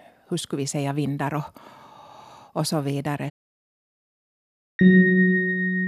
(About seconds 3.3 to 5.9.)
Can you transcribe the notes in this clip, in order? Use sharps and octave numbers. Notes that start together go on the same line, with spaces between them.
F#3 A#6